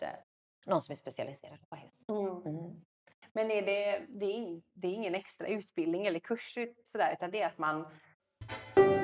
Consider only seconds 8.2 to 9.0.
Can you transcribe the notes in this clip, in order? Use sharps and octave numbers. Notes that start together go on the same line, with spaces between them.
G4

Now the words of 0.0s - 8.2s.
eh, någon som är specialiserad på häst. Mm. Men är det, det, är, det är ingen extra utbildning eller kurs sådär, utan det är att man